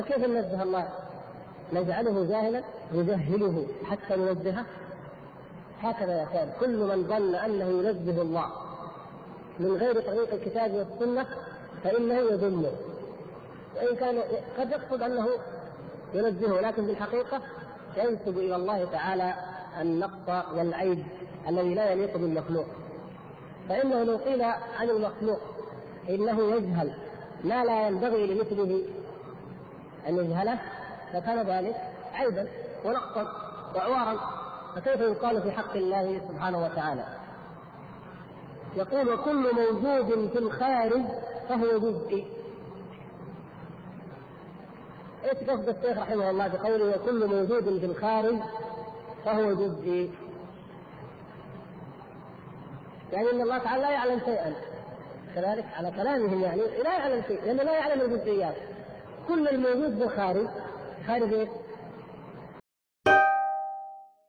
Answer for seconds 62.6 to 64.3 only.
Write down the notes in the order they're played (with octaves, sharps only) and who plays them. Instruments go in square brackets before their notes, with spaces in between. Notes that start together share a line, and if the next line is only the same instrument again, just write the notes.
[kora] D#5 G5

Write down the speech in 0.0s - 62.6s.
كيف ننزه الله؟ نجعله جاهلا نجهله حتى ننزهه. هكذا يقال كل من ظن أنه ينزه الله من غير طريق الكتاب والسنة فإنه يذمه وإن كان قد يقصد أنه ينزهه لكن في الحقيقة ينسب إلى الله تعالى النقص والعيب. الذي لا يليق بالمخلوق. فإنه لو قيل عن المخلوق إنه يجهل ما لا ينبغي لمثله أن يجهله لكان ذلك عيبا ونقصا وعوارا فكيف يقال في حق الله سبحانه وتعالى؟ يقول وكل موجود في الخارج فهو جزئي. إيش قصد الشيخ رحمه الله بقوله وكل موجود في الخارج فهو جزئي؟ يعني إن الله تعالى لا يعلم شيئا. كذلك على كلامهم يعني لا يعلم شيء لأنه لا يعلم الجزئيات. كل الموجود في الخارج خارج إيش؟